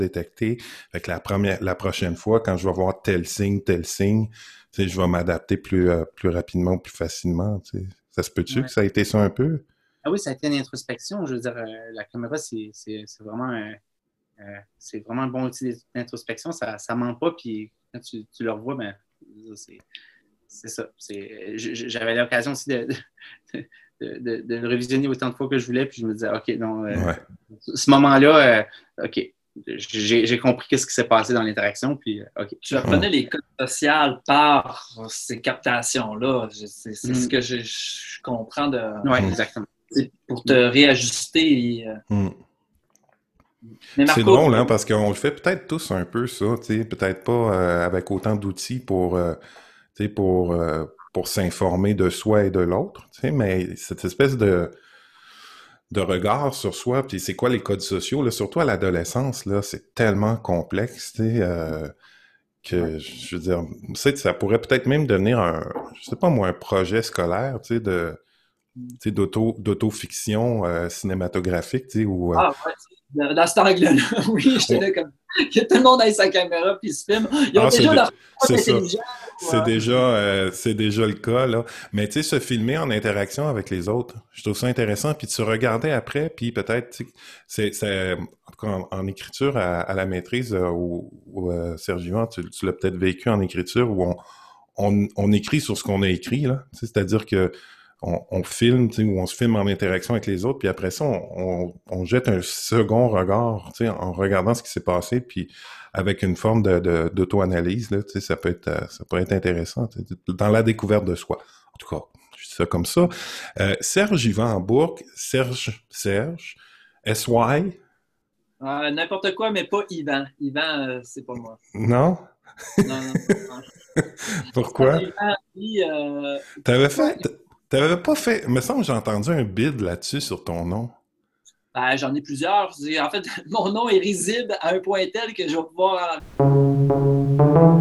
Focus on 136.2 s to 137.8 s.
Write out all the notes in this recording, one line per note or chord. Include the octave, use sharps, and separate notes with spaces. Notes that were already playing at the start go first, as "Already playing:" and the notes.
C#3
C#3
D3
E3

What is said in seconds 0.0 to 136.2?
détecté. Fait que la première, la prochaine fois, quand je vais voir tel signe, tel signe, je vais m'adapter plus, euh, plus rapidement, plus facilement. Ça se peut-tu que ça a été ça un peu? Ah oui, ça a été une introspection. Je veux dire, euh, la caméra, c'est vraiment, un, euh, c'est vraiment un bon outil d'introspection. Ça ne ment pas, puis quand tu, tu le revois, ben, c'est ça. J'avais l'occasion aussi de, de, le révisionner autant de fois que je voulais, puis je me disais, OK, non, euh, ce moment-là, euh, OK, j'ai compris qu'est-ce qui s'est passé dans l'interaction, puis euh, OK. Tu reconnais les codes sociaux par ces captations-là. C'est ce mm. que je, comprends de. Oui, exactement. Pour te réajuster. Mm. C'est drôle, hein, parce qu'on le fait peut-être tous un peu, ça, peut-être pas avec autant d'outils pour, pour, pour s'informer de soi et de l'autre, tu sais, mais cette espèce de, de regard sur soi, puis c'est quoi les codes sociaux, là, surtout à l'adolescence, là, c'est tellement complexe, tu sais, euh, que, je veux dire, ça pourrait peut-être même devenir un, je sais pas moi, un projet scolaire, tu sais, de, d'auto, d'auto-fiction euh, cinématographique, tu sais, ou... Euh, ah, ouais, dans cet angle-là, oui, j'étais là comme... tout le monde a sa caméra puis se filme. Ils ont ah, déjà leur c'est déjà, euh, c'est déjà le cas, là. Mais tu sais, se filmer en interaction avec les autres, je trouve ça intéressant. Puis de se regarder après, puis peut-être, c'est, en, en, écriture à, la maîtrise, euh, ou, euh, Sergio, tu, tu l'as peut-être vécu en écriture, où on, on, on écrit sur ce qu'on a écrit, là. C'est-à-dire que on, on, filme, ou on se filme en interaction avec les autres, puis après ça, on, on, jette un second regard, en regardant ce qui s'est passé, puis avec une forme de, d'auto-analyse, là, ça peut être, euh, ça peut être intéressant, dans la découverte de soi. En tout cas, je dis ça comme ça. Euh, Serge Yvan en Bourg, Serge, Serge, SY. Euh, n'importe quoi, mais pas Yvan. Yvan, euh, c'est pas moi. Non? Non, non. Pourquoi? T'avais fait, T'avais pas fait. Il me semble que j'ai entendu un bid là-dessus sur ton nom. Ben, j'en ai plusieurs. En fait, mon nom est risible à un point tel que je vais pouvoir en